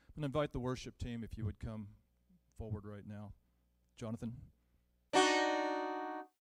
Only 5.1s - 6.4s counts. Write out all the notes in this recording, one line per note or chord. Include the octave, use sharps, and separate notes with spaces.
D4 D#4 F#4